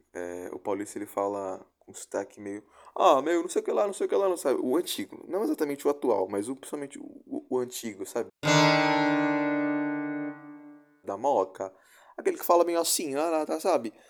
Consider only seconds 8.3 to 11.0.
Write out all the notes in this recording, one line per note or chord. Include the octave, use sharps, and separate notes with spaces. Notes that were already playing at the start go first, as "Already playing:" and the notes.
D3 D#3 D4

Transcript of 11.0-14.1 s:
Da moca. Aquele que fala meio assim, ah, tá, sabe?